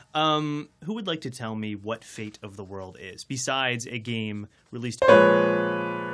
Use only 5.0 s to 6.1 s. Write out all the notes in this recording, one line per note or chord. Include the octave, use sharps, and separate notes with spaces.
C5
A#2 F3 G#3 B4 C#5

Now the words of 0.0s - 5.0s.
Um, who would like to tell me what Fate of the World is, besides a game released